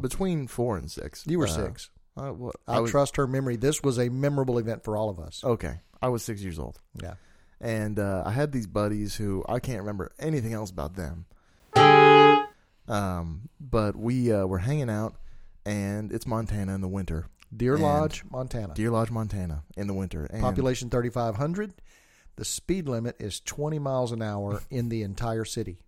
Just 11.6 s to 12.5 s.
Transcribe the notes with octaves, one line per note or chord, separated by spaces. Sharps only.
D3 G4 G#4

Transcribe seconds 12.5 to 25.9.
Um, but we uh, were hanging out, and it's Montana in the winter. Deer And- Lodge, Montana. Deer Lodge, Montana, in the winter. And Population 3,500. The speed limit is 20 miles an hour in the entire city.